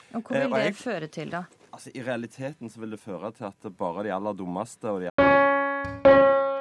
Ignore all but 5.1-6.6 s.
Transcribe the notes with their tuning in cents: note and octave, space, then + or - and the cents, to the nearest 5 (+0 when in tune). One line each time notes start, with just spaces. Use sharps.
C#4 +10
C#4 -25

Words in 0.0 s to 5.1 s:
Og Hva vil det jeg, føre til, da? Altså, I realiteten så vil det føre til at bare de aller dummeste og de